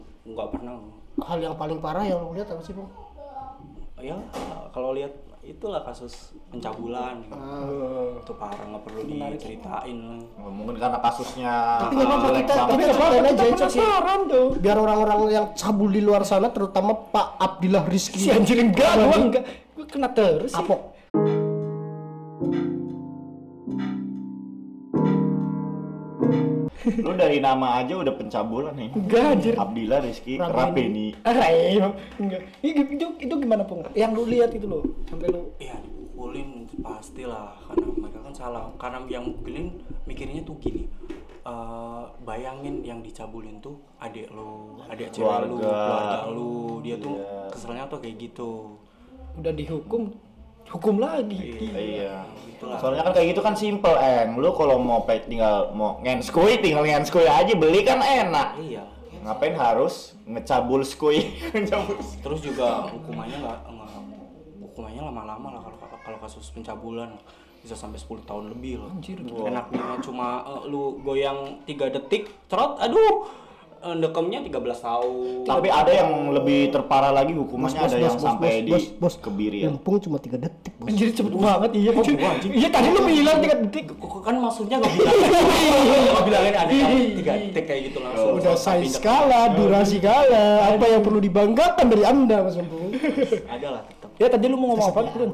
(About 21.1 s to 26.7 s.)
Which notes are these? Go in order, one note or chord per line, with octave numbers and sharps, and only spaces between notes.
D#3 G#3 D#4 G#4
G2 D3 F3 C4 F4
C3 G3 D4
F2 D#3 G3 A#3 D4
C3 D#3 A#3 D4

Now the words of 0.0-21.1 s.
nggak pernah Hal yang paling parah yang lu lihat apa sih, Bang? ya kalau lihat itulah kasus pencabulan itu parah nggak perlu diceritain lah Mungkin karena kasusnya Tapi nggak apa-apa, kita- banget. kita penasaran tuh. Biar orang-orang yang cabul di luar sana terutama Pak Abdillah Rizky. Si anjir enggak, gua enggak. Gua kena terus sih. Apok.